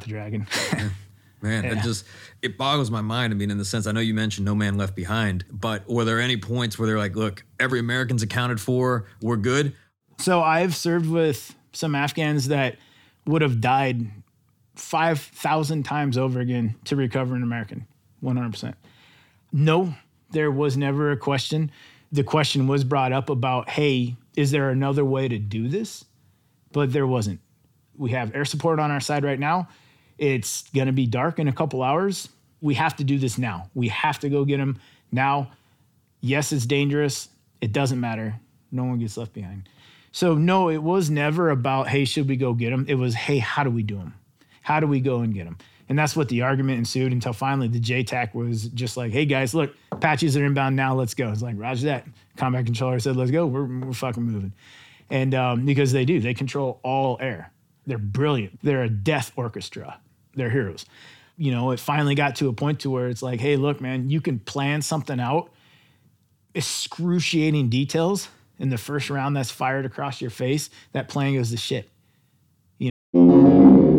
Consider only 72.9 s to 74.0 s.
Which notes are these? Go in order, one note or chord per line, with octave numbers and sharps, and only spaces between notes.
F2
C#3
F#2
C2
D#2